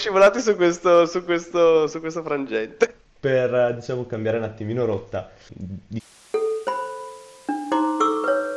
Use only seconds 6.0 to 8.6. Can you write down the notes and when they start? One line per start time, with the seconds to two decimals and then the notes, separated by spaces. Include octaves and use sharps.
6.34 A4
6.67 C5 B5
7.49 D4
7.72 D#4 C5 A#5 C6 D6
8.00 A4 C#6 D6 E6
8.24 B4 C#5